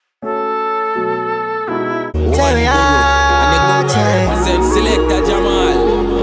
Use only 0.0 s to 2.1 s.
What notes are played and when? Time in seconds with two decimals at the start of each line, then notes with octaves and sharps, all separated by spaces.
0.22 A3 C#4 F#4 A4 C#5
0.95 B2 F#3 A3
1.67 B2 G#3 D#4 E4 F#4